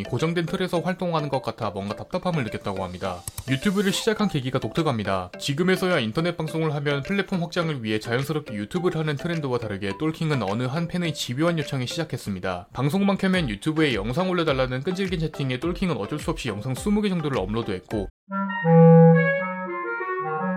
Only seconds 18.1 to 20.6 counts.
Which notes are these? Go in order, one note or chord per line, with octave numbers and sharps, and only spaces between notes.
G3
A#5
E3
C#5
F#3
F4
A#4
F#4
D#3
F#3